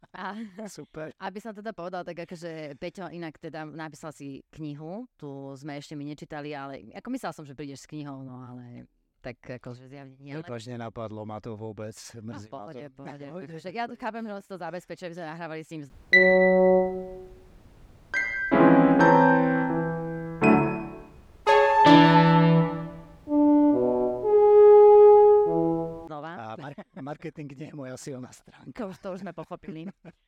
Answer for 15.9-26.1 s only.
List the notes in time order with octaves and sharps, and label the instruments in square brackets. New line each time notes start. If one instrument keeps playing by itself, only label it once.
[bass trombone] F#3 [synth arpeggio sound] B6
[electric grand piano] G6 B6 C7
E3 F3 G#3 C4 C#4 E4
E3 C4 C#5 A5 A#5 G6
E3
D2 D3 F#3 A3 E4 D#7
[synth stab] G#4 C#5 [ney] A5
[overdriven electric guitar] E3 [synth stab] D4 D5
[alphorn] D4
B2
G#4
E3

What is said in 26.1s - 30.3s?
znova. A mar- marketing nie je moja silná stránka. To už, to už sme pochopili.